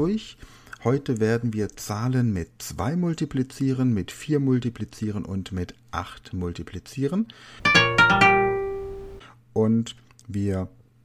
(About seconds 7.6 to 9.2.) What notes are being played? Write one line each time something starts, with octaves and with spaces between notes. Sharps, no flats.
D5
A#2 C#5
A#4
G3
G4